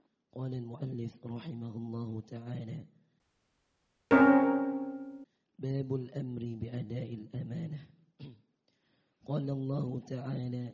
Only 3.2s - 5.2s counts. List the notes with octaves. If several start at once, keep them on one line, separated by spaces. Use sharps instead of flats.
C4 C#4 A#4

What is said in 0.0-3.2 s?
قال المؤلف رحمه الله تعالى